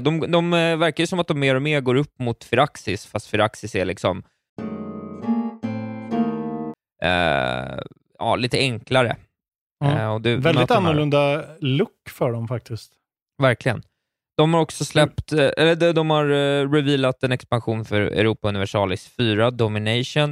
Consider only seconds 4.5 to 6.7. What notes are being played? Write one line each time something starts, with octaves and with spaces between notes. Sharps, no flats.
F#2 D#3 G#3 A3
G3 A3 A#3 G#4
A2 C4
D#2 D#3 A3 A#3 E4 A#4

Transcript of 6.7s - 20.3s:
eh, ja, lite enklare. Och du Väldigt annorlunda look för dem faktiskt. Verkligen. De har också släppt, eh, eller de, har revealat en expansion för Europa Universalis 4, Domination.